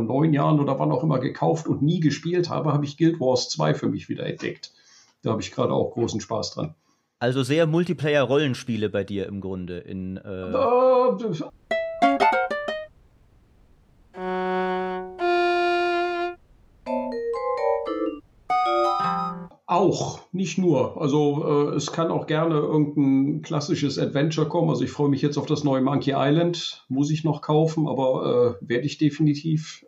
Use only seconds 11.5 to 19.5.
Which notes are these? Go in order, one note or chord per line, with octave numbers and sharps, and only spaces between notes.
E5
C#4 C#5 F5
D#5 F5 F#5 A5
A#4 C5 F#5
D5
D#5
F#3
F4
B3 C5 C#5 D#5 E5 A5
A#4
B4 C5 G#5 C6
A#4 C#5 D5 G5 A5 B5
D#4 E4 A4 B4 C5 D6
D4
F#5 D#6
F4 D5
G5 B5 E6
F3 G3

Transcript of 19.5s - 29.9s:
auch, nicht nur. Also äh, es kann auch gerne irgendein klassisches Adventure kommen. Also ich freue mich jetzt auf das neue Monkey Island, muss ich noch kaufen, aber äh, werde ich definitiv.